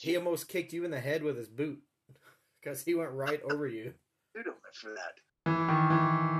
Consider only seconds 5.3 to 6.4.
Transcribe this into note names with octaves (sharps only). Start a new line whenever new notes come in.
E3
D#3
E3